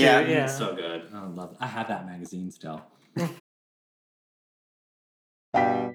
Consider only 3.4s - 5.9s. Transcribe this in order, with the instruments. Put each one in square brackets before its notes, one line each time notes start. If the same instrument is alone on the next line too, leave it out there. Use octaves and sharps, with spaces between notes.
[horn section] G2 B2 G3 [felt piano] F5 G5 B6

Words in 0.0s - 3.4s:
Yeah. Yeah, so good. I love it. I have that magazine still.